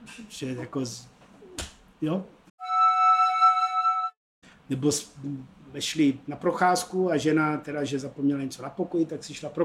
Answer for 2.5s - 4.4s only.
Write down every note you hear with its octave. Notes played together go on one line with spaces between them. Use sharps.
F#5 E6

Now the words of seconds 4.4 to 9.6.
Nebo vešli na procházku a žena, teda, že zapomněla něco na pokoji, tak si šla pro